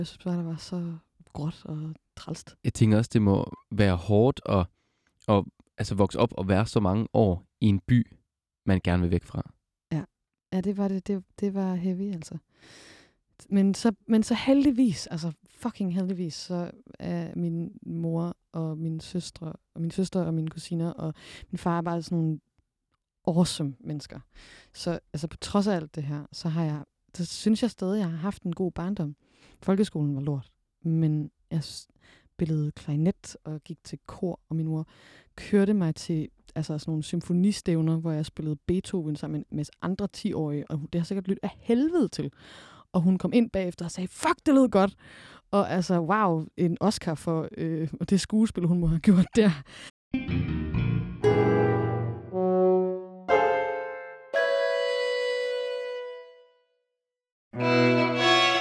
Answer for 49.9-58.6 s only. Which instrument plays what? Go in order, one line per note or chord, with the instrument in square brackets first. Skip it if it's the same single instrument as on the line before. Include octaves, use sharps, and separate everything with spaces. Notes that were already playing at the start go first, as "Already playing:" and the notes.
[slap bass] C4
F2 A#2 D3
D#2
A#1 A#2 D3
[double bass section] G#1 F#2 E3 [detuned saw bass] A#2 [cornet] G4 [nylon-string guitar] G#4
[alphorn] F#3
[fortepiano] G#4 A4 C5 F5
[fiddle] B4 [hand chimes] C#5 E5 G#6
[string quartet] B2 E4
F4 C#5 E5 F#5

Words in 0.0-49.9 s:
Jeg synes bare, der var så gråt og trælst. Jeg tænker også, det må være hårdt at, at altså vokse op og være så mange år i en by, man gerne vil væk fra. Ja, det var det. Det, det var heavy, altså. Men så, men så heldigvis, altså fucking heldigvis, så er min mor og min søstre, og min søster og mine kusiner og min far er bare sådan nogle awesome mennesker. Så altså på trods af alt det her, så har jeg, så synes jeg stadig, at jeg har haft en god barndom. Folkeskolen var lort, men jeg spillede klarinet og gik til kor, og min mor kørte mig til altså sådan nogle symfonistævner, hvor jeg spillede Beethoven sammen med andre 10-årige, og det har sikkert lyttet af helvede til. Og hun kom ind bagefter og sagde, fuck, det lød godt. Og altså, wow, en Oscar for øh, det skuespil, hun må have gjort der.